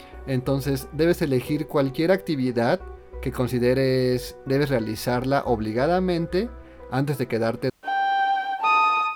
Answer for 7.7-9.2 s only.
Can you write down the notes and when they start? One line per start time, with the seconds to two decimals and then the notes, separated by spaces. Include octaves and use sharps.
7.85 G5
8.61 A5 D#6